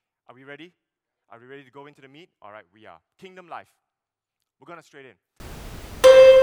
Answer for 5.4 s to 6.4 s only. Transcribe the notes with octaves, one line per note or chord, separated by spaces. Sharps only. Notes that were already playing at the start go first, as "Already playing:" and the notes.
C5